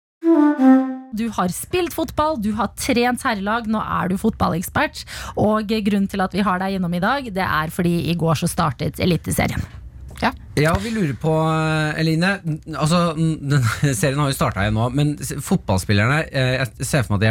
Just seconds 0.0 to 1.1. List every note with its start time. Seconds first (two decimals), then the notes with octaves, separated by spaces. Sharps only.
0.23 E4
0.35 D4
0.57 C4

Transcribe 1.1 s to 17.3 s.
Du har spilt fotball, du har trent herrelag, nå er du fotballekspert. Og grunnen til at vi har deg innom i dag, det er fordi i går så startet Eliteserien. Ja, vi lurer på, eh, Eline Altså, den Serien har jo starta igjen nå, men fotballspillerne eh, Jeg ser for meg at de